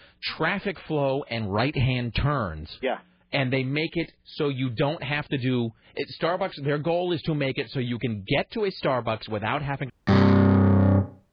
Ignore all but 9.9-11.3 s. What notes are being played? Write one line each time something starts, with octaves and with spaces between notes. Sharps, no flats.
G2 C3